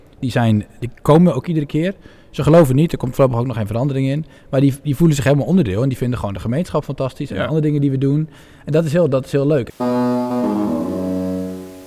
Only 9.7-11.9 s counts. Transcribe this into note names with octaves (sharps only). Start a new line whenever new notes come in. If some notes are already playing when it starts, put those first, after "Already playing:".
B2
B2
G#2
G#2
E2
F#2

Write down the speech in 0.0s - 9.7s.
Die, zijn, die komen ook iedere keer. Ze geloven niet, er komt voorlopig ook nog geen verandering in. Maar die, die voelen zich helemaal onderdeel en die vinden gewoon de gemeenschap fantastisch en andere dingen die we doen. En dat is heel, dat is heel leuk.